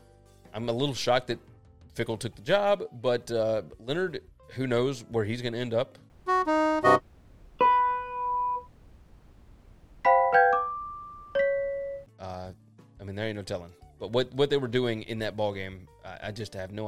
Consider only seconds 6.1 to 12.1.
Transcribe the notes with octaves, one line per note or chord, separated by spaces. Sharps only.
F#4
D#4
G2 C3 F#4 D#5
B4
C5 F5 G5 B5 B6
B4 F5 G5 G6 G#6
D6
C#5 B6